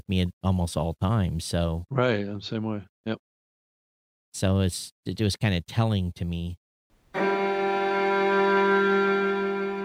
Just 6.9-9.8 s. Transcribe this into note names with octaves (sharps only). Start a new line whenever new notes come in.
G3 F4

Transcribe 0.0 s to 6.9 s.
me at almost all times. So Right. I'm same way. Yep. so it's it was kind of telling to me.